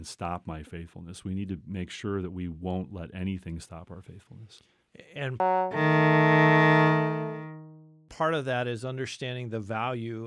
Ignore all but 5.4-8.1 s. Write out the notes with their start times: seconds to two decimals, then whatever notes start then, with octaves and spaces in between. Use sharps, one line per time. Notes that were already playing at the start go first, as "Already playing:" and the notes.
Already playing: F#3
5.73 D#3 A3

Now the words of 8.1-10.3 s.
part of that is understanding the value